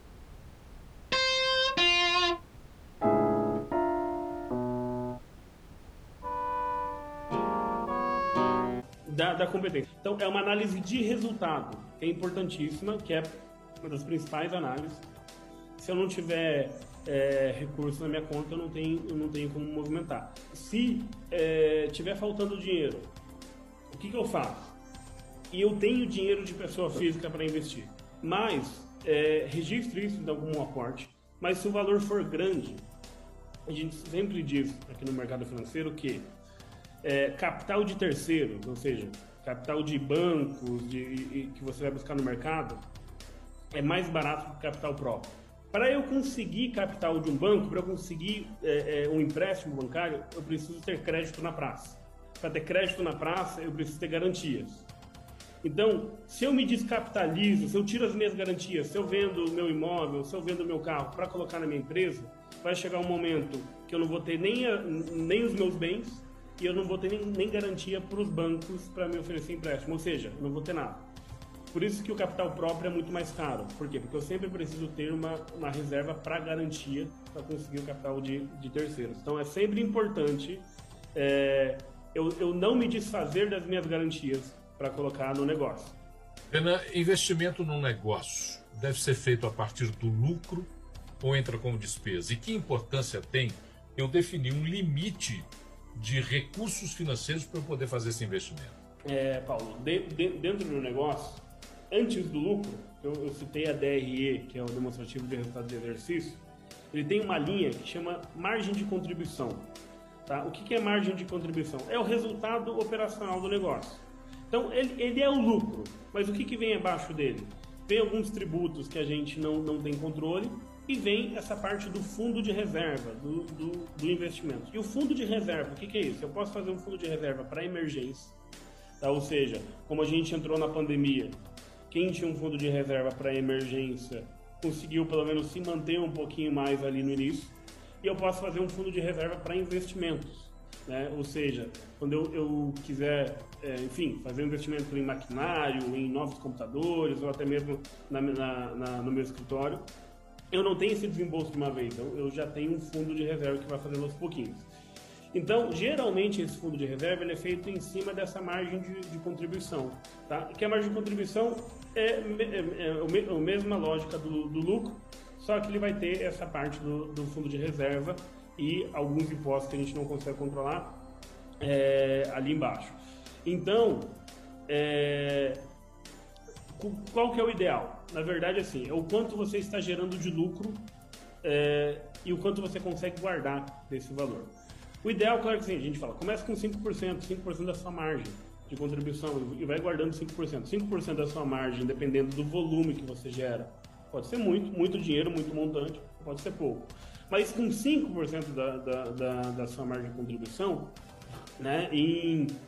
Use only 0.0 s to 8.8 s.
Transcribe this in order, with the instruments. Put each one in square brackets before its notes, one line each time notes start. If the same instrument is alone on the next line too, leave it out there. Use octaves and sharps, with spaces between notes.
[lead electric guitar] C5
F4
[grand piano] C#2 A2 D4 G#4 E5 G#5
D4 F4 E5 A#5
B2
[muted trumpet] D4 [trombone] B4
[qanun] F3 G3 G#3 [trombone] A#3
[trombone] B3 [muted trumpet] C#5
[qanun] B2 G3 B5 [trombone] D#4